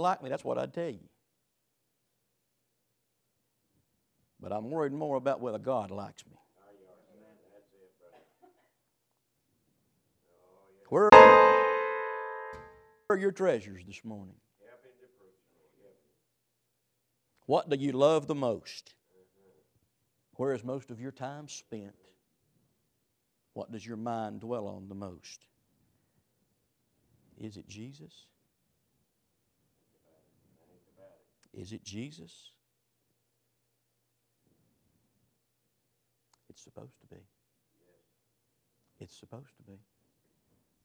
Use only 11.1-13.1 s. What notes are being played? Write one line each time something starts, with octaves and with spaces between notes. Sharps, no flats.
A4 B4 C5 D#5 G#5 A#5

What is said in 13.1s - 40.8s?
are your treasures this morning? What do you love the most? Where is most of your time spent? What does your mind dwell on the most? Is it Jesus? Is it Jesus? It's supposed to be. It's supposed to be.